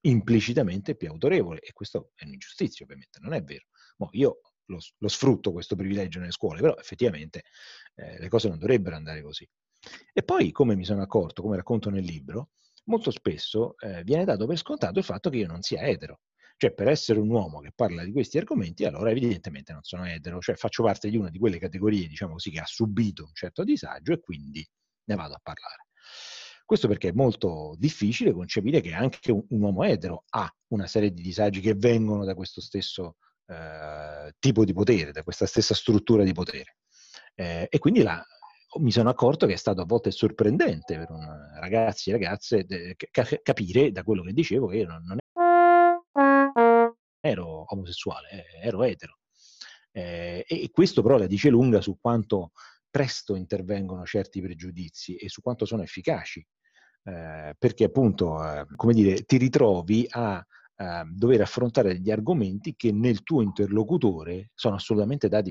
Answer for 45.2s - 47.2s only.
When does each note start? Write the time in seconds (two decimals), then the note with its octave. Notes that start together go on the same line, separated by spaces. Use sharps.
45.39 F4
46.17 C#4
46.57 A#3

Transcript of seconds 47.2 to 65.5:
ero omosessuale, eh, ero etero. Eh, e questo però la dice lunga su quanto presto intervengono certi pregiudizi e su quanto sono efficaci eh, perché appunto, eh, come dire, ti ritrovi a eh, dover affrontare degli argomenti che nel tuo interlocutore sono assolutamente dati